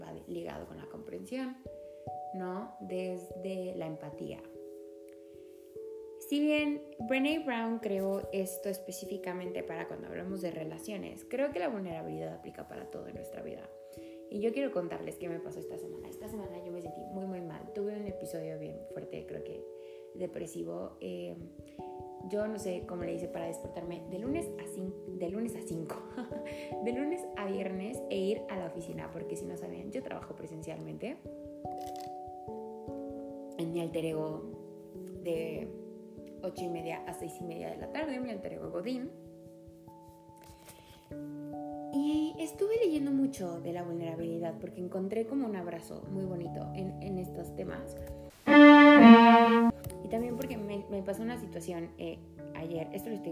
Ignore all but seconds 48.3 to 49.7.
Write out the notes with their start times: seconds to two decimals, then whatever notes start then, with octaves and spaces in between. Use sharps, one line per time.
48.50 D4
49.02 A#3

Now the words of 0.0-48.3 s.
va ligado con la comprensión, ¿no? Desde la empatía. Si bien Brené Brown creó esto específicamente para cuando hablamos de relaciones, creo que la vulnerabilidad aplica para todo en nuestra vida. Y yo quiero contarles qué me pasó esta semana. Esta semana yo me sentí muy, muy mal. Tuve un episodio bien fuerte, creo que depresivo. Eh, yo no sé cómo le hice para despertarme de lunes a 5, de lunes a 5, de lunes a viernes e ir a la oficina, porque si no sabían, yo trabajo presencialmente en mi alter ego de 8 y media a 6 y media de la tarde, mi alter ego Godín estuve leyendo mucho de la vulnerabilidad porque encontré como un abrazo muy bonito en, estos temas.